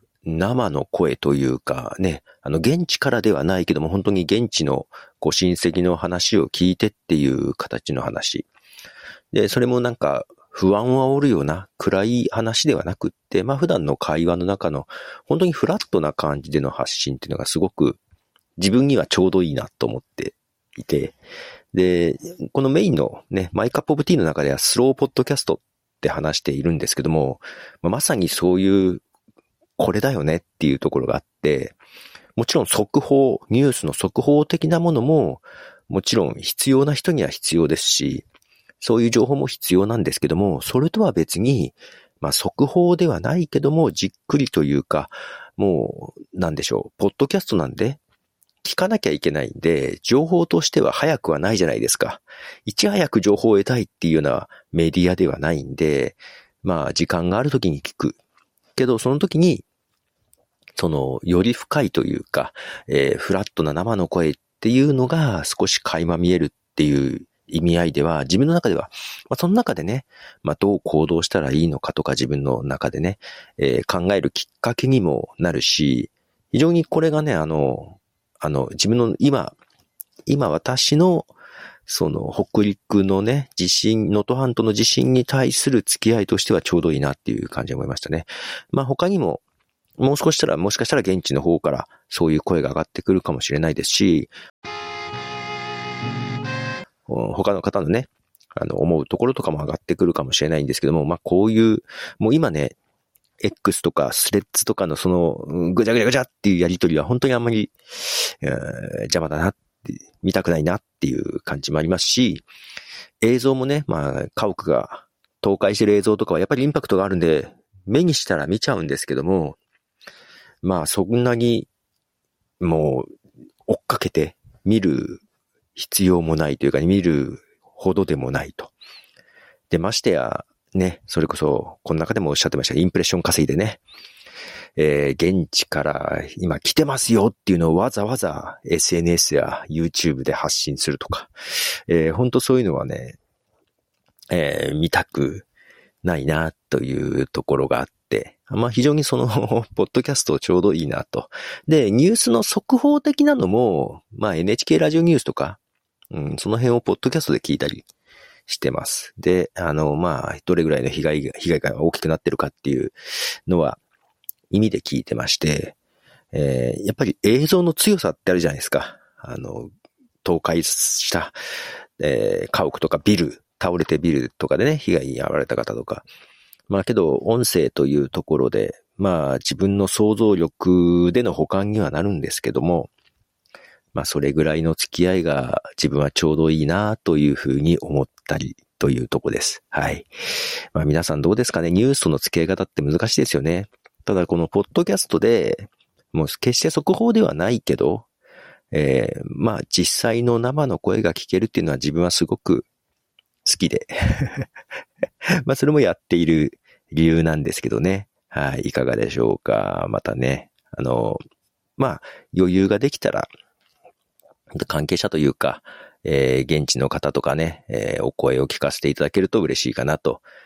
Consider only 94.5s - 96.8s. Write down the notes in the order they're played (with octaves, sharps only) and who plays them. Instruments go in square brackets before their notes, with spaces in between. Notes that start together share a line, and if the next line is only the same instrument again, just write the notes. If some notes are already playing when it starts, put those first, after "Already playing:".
[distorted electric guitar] F4 A4 [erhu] G#4
[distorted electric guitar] B1 F4
[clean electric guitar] A#2 C#3
[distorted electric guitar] F#3 G#3 [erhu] C5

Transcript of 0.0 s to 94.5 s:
生の声というかね、あの現地からではないけども本当に現地のご親戚の話を聞いてっていう形の話。で、それもなんか不安を煽るような暗い話ではなくって、まあ普段の会話の中の本当にフラットな感じでの発信っていうのがすごく自分にはちょうどいいなと思っていて、で、このメインのね、マイカップオブティーの中ではスローポッドキャストって話しているんですけども、まさにそういうこれだよねっていうところがあって、もちろん速報、ニュースの速報的なものも、もちろん必要な人には必要ですし、そういう情報も必要なんですけども、それとは別に、まあ速報ではないけども、じっくりというか、もう、なんでしょう、ポッドキャストなんで、聞かなきゃいけないんで、情報としては早くはないじゃないですか。いち早く情報を得たいっていうようなメディアではないんで、まあ時間がある時に聞く。けど、その時に、その、より深いというか、えー、フラットな生の声っていうのが少し垣間見えるっていう意味合いでは、自分の中では、まあ、その中でね、まあ、どう行動したらいいのかとか自分の中でね、えー、考えるきっかけにもなるし、非常にこれがね、あの、あの、自分の今、今私の、その、北陸のね、地震、能登半島の地震に対する付き合いとしてはちょうどいいなっていう感じで思いましたね。まあ他にも、もう少したら、もしかしたら現地の方からそういう声が上がってくるかもしれないですし、